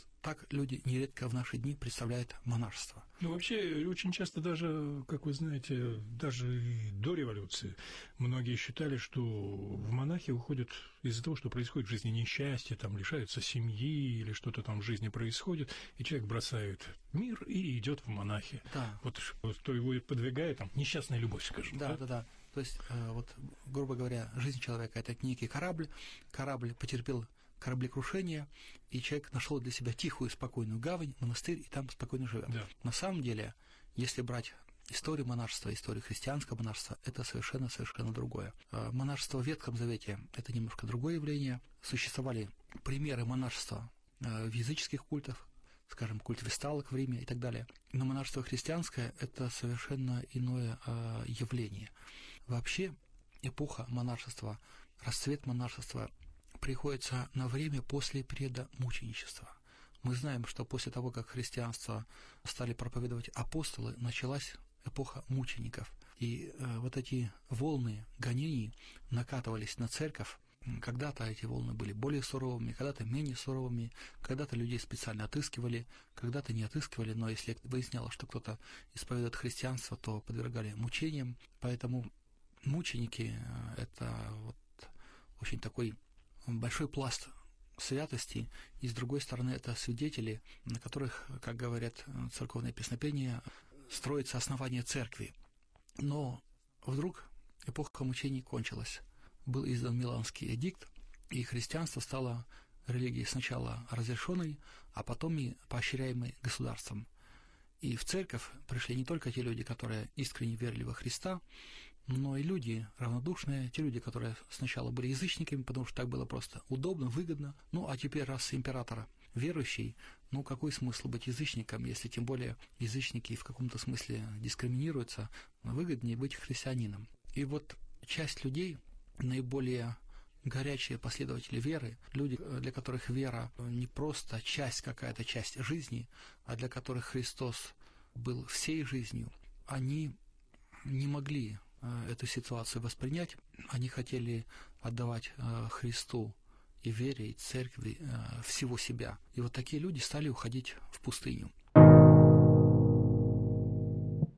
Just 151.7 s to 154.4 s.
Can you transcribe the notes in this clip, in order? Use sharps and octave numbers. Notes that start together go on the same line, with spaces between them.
G#1 B2 D#3 D#4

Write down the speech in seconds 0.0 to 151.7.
так люди нередко в наши дни представляют монашество. Ну, вообще, очень часто даже, как вы знаете, даже и до революции многие считали, что в монахи уходят из-за того, что происходит в жизни несчастье, там лишаются семьи или что-то там в жизни происходит, и человек бросает мир и идет в монахи. Да. Вот что его подвигает, там, несчастная любовь, скажем. Да, да, да. да. То есть, э, вот, грубо говоря, жизнь человека– это некий корабль, корабль потерпел кораблекрушение, и человек нашел для себя тихую, спокойную гавань, монастырь, и там спокойно живет. Да. На самом деле, если брать историю монашества, историю христианского монашества– это совершенно-совершенно другое. А монашество в Ветхом Завете– это немножко другое явление. Существовали примеры монашества а, в языческих культах, скажем, культ весталок в Риме и так далее. Но монашество христианское– это совершенно иное а, явление. Вообще, эпоха монашества, расцвет монашества приходится на время после периода мученичества. Мы знаем, что после того, как христианство стали проповедовать апостолы, началась эпоха мучеников. И э, вот эти волны гонений накатывались на церковь. Когда-то эти волны были более суровыми, когда-то менее суровыми, когда-то людей специально отыскивали, когда-то не отыскивали, но если выяснялось, что кто-то исповедует христианство, то подвергали мучениям. Поэтому мученики э,– это вот очень такой большой пласт святости, и с другой стороны это свидетели, на которых, как говорят церковные песнопения, строится основание церкви. Но вдруг эпоха мучений кончилась. Был издан Миланский эдикт, и христианство стало религией сначала разрешенной, а потом и поощряемой государством. И в церковь пришли не только те люди, которые искренне верили во Христа, но и люди равнодушные, те люди, которые сначала были язычниками, потому что так было просто удобно, выгодно, ну а теперь раз императора верующий, ну какой смысл быть язычником, если тем более язычники в каком-то смысле дискриминируются, выгоднее быть христианином. И вот часть людей, наиболее горячие последователи веры, люди, для которых вера не просто часть какая-то часть жизни, а для которых Христос был всей жизнью, они не могли эту ситуацию воспринять. Они хотели отдавать э, Христу и вере, и церкви э, всего себя. И вот такие люди стали уходить в пустыню.